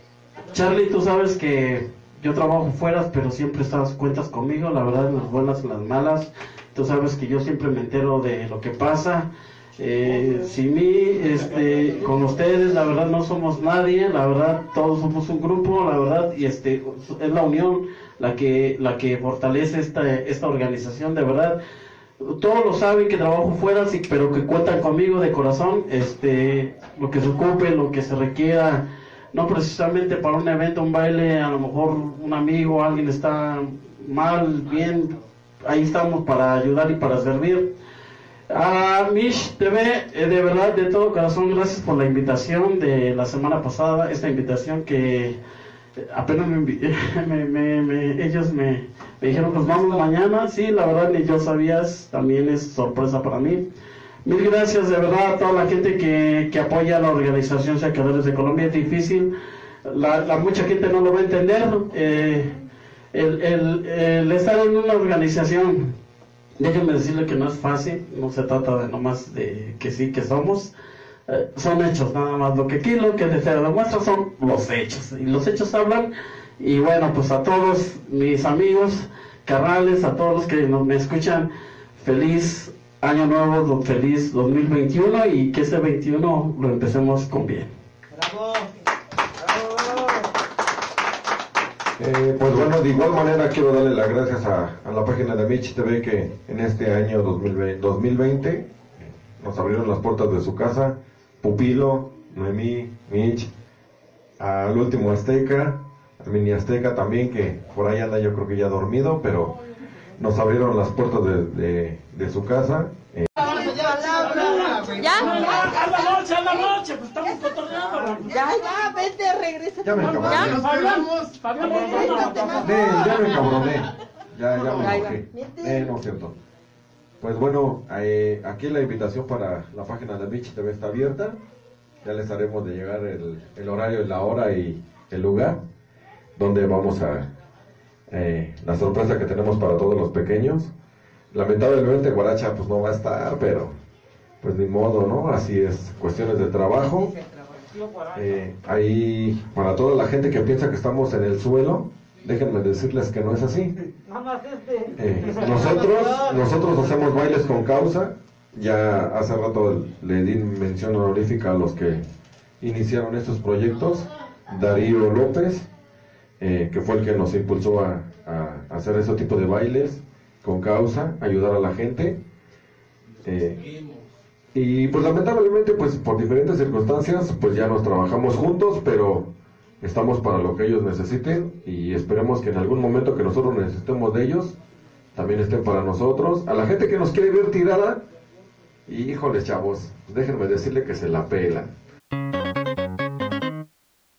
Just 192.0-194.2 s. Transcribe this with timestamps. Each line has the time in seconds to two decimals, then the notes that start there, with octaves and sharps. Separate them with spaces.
192.12 C#3
192.33 F#2 C#4 C#5
192.40 C5
192.45 C#4 C#5
192.56 C#3 C#4 C#5
192.66 C4 C5
192.77 F#2 C#4 C#5
192.99 C#3 C#4 C#5
193.20 G#2 C4 C5
193.32 C#4 C#5
193.42 D#3 C4 C5